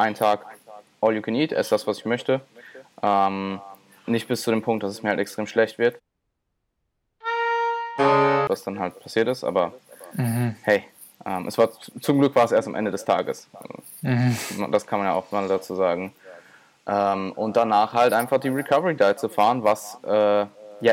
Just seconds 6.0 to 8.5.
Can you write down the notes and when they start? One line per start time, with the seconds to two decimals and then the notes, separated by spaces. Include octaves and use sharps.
7.23 A#4
7.99 C#3 G#3 A4 D5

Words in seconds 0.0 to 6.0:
einen Tag all you can eat, esse das, was ich möchte. Ähm, nicht bis zu dem Punkt, dass es mir halt extrem schlecht wird,